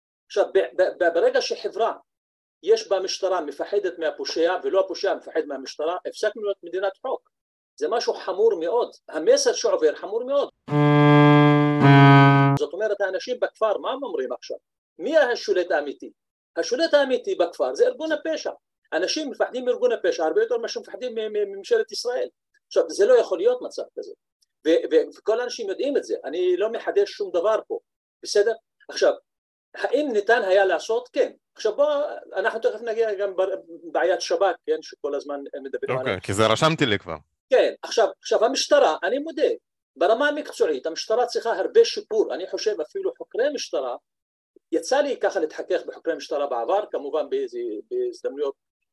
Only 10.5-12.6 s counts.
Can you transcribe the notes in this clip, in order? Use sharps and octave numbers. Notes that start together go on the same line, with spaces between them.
D3
C#3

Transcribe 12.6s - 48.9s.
זאת אומרת, האנשים בכפר, מה הם אומרים עכשיו? מי השולט האמיתי? השולט האמיתי בכפר זה ארגון הפשע. אנשים מפחדים מארגון הפשע הרבה יותר ממה שמפחדים מממשלת ישראל. עכשיו, זה לא יכול להיות מצב כזה. וכל האנשים יודעים את זה. אני לא מחדש שום דבר פה. בסדר? עכשיו, האם ניתן היה לעשות? כן. עכשיו בוא, אנחנו תכף נגיע גם בבעיית שב"כ, כן, שכל הזמן מדברים עליה. אוקיי, כי זה רשמתי לי כבר. כן, עכשיו, עכשיו המשטרה, אני מודה, ברמה המקצועית המשטרה צריכה הרבה שיפור, אני חושב אפילו חוקרי משטרה, יצא לי ככה להתחכך בחוקרי משטרה בעבר, כמובן בהזדמנויות